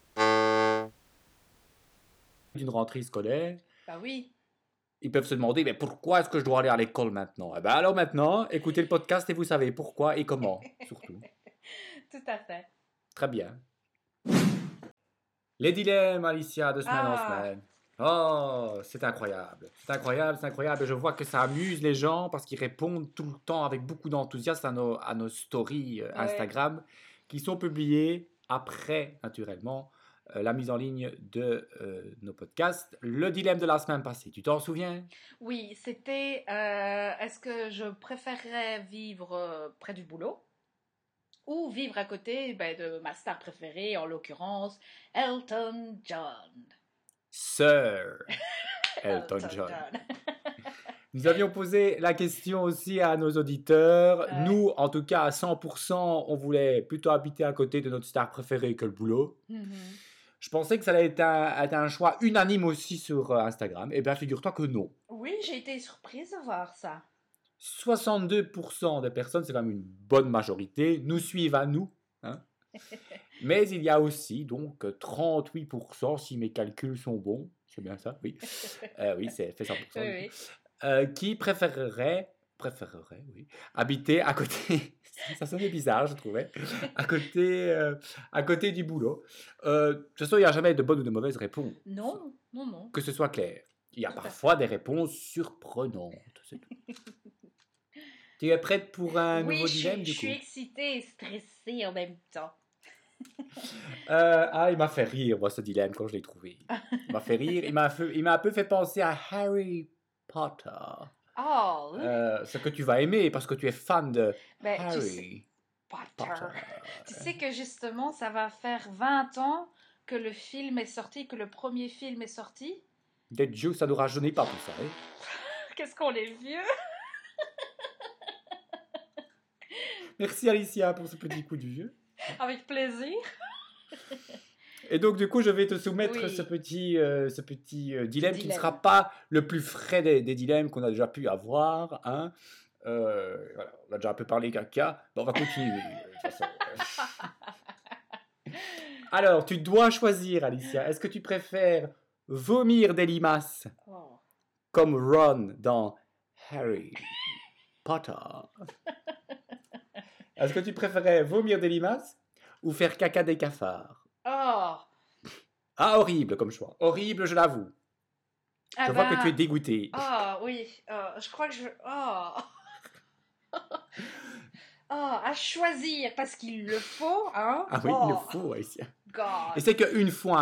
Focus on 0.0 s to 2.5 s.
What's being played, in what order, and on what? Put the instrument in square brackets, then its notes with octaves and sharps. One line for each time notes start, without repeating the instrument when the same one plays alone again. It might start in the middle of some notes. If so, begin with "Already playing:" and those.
[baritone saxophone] A2